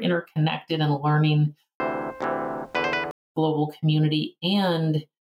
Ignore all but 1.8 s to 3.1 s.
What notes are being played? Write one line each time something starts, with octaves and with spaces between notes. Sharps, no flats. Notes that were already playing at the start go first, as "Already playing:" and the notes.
Already playing: D2 C3 E3 C5
D2 C3 E3
E2 D3 B4
C5
B4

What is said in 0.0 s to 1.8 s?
interconnected and learning